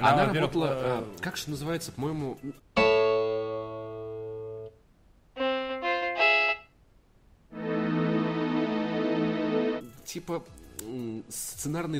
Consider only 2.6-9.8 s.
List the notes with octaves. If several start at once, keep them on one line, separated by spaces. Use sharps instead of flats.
A2 C#5 A5 B5
C4
F4 C5
G#4 E5
E3 A3 B3 D#4 A4 D#5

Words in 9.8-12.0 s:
типа сценарный